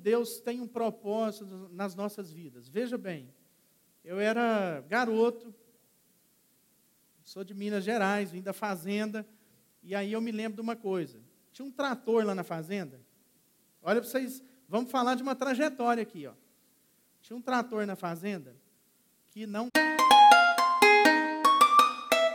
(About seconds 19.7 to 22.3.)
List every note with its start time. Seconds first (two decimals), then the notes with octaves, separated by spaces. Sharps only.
19.75 D#4
19.99 C6
20.11 G#5
20.31 F5
20.58 C6
20.82 G#4
21.05 D#4
21.45 C#6
21.61 D6
21.79 D#6
22.12 E5